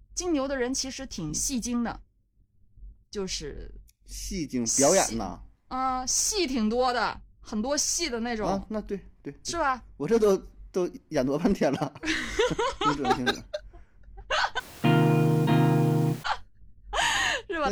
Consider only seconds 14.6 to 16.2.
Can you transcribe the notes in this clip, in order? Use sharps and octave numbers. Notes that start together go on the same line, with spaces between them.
C3 D#3 A#3 F4 A#4
C3 D#3 A#3 F4 A#4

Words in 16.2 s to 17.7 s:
是吧那？